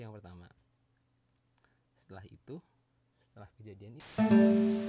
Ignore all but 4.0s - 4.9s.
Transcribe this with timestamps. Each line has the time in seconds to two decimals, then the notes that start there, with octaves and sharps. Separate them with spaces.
4.18 A3
4.31 G3